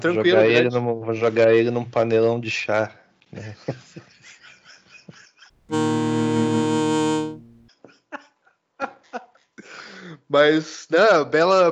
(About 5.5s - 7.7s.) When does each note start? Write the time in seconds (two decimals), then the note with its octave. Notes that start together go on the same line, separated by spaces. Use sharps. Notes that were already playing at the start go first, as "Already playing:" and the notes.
5.72 A#2 D#3